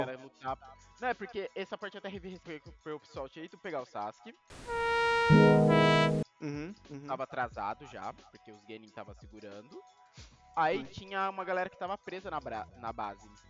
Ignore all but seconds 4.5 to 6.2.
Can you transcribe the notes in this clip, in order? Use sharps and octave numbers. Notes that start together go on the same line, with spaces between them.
A#4
D#3 G#3 B3
E4